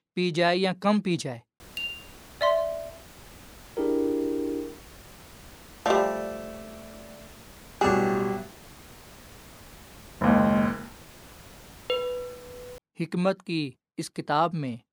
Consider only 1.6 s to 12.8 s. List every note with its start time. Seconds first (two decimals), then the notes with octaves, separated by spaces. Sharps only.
1.77 F7
2.41 D5 E5 C6
3.77 D4 E4 G4 G#4 A#4
5.86 F3 G3 A3 D5
7.81 A1 B2 F#3 G3 D4 G4 G#4
10.21 F#1 D#2 G#3
11.90 B4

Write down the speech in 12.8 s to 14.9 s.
حکمت کی اس کتاب میں